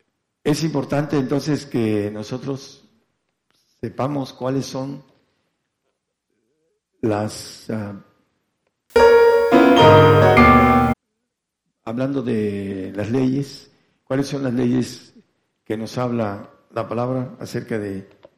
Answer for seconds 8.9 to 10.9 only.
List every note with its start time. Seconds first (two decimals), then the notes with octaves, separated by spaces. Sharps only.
8.96 A#4 C#5
9.52 B3 C#4 E4 F4
9.76 G#2 D3 A#4 D#5 A#5 G7
10.22 F#4 C#5
10.37 D#2 B2 D6 C7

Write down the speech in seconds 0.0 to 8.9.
es importante entonces que nosotros sepamos cuáles son las, ah,